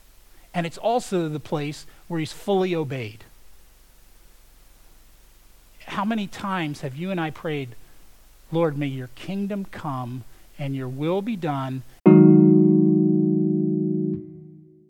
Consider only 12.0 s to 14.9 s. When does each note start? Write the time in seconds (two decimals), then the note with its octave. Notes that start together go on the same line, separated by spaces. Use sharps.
12.06 D#3 F#3 G#3 D#4 F#4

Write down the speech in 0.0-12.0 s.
And it's also the place where he's fully obeyed. How many times have you and I prayed, Lord, may your kingdom come and your will be done